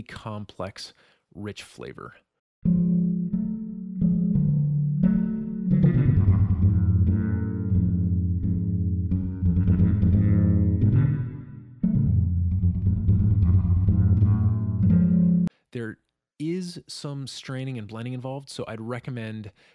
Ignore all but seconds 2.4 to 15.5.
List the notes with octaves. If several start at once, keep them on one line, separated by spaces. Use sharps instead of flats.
F3 G#3
F#3 A3
F3 G#3
D3 F#3
F#3 A3
D3 F#3
C#3 F3
B2 D3
G#2 B2
F#2 A2
F2 G#2
F#2
F#2
F2 G#2
F#2 A2
F2 G#2
F2 G#2
F#2
F2
F#2
F2 G#2
F2 G#2
F2 G#2
F2 G#2
G#2 B2
B2 D3
F#3 A3
A2 C#3
F2
F#2
F2
F#2
F2 G#2
F#2 A2
F2 G#2
F2 G#2
F#2
F2
F#2
F2
F#2
F2 G#2
G#2
F#2 A2
F#3
F3 G#3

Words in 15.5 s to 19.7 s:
There is some straining and blending involved, so I'd recommend